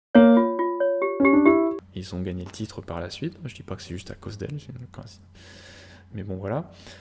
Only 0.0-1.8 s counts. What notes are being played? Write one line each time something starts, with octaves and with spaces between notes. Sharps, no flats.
A#3 C#5
F4
F4
C#5
G4
C#4 G4
D4
E4 G4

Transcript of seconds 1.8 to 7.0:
ils ont gagné le titre par la suite. Je dis pas que c'est juste à cause d'elle, mais bon voilà.